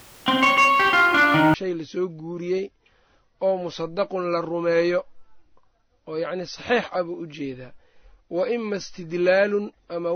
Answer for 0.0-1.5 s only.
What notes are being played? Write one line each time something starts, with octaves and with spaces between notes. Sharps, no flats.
C4
C#5
C#5
G4
F4
D4
D#3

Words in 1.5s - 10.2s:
shay la soo guuriyey oo musadaqun la rumeeyo oo yacni saxiix ah buu u jeedaa. Wa ima istidlaalun ama